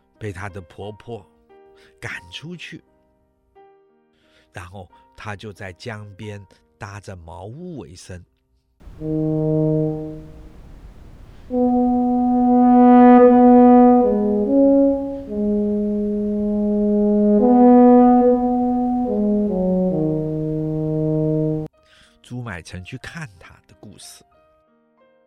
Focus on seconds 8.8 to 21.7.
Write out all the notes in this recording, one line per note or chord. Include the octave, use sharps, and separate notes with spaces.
D#3
B3
B3
G#3
C#4
G#3
B3
B3
G#3
F#3
D#3